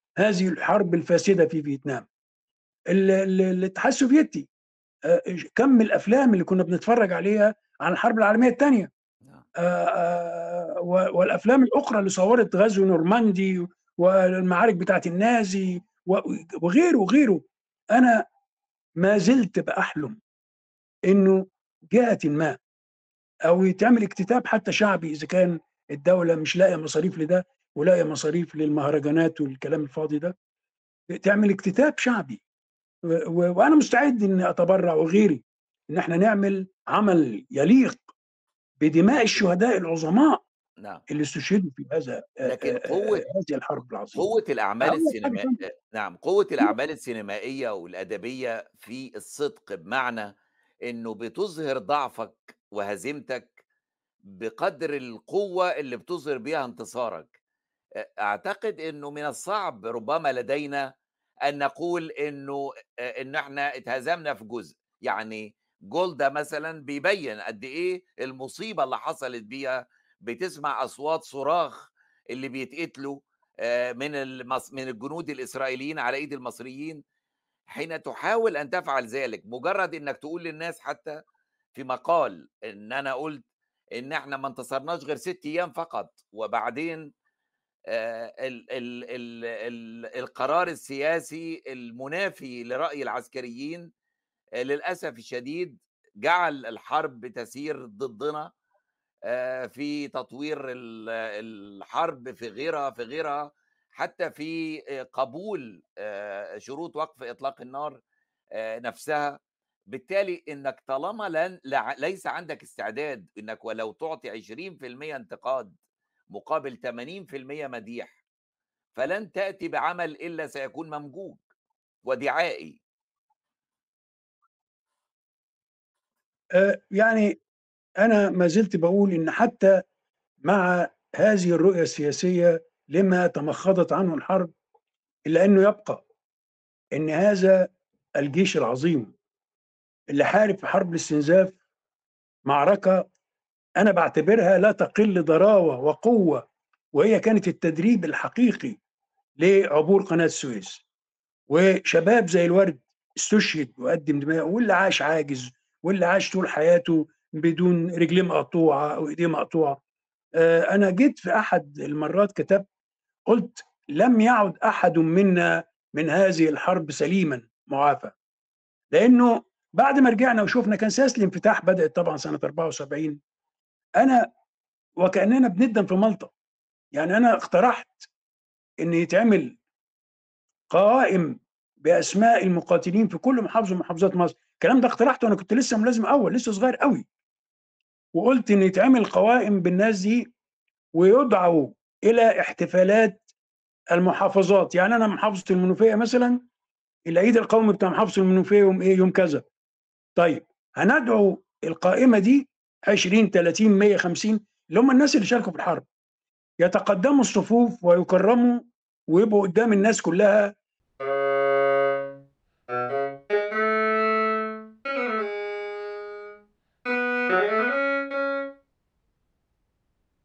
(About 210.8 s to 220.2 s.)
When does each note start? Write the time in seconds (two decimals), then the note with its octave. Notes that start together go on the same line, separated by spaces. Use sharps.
211.00 C#3
212.68 B2
212.89 C#3
213.30 G#3
213.51 A3
214.85 C#4
214.96 B3
215.06 A3
215.18 G#3
216.85 B3
217.29 F#3
217.39 G#3
217.48 A3
217.59 B3
217.69 C#4
218.11 C#4